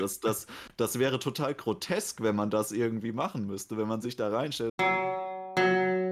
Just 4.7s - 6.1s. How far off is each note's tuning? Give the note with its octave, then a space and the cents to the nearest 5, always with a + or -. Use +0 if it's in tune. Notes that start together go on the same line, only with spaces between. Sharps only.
F#3 +25
F#3 +5